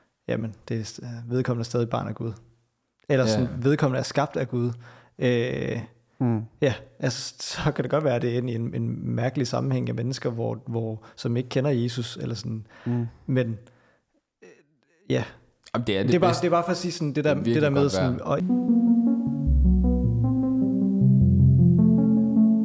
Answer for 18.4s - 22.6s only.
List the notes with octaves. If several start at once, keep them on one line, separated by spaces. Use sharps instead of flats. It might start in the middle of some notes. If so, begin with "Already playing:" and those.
Already playing: F#3
B3
A#3
A#3
C#4
D3
C2
F#3
B3
A#2
C4
C4
G3
G3
C3
F2
C3
F3
A3
C#4
C#4
A3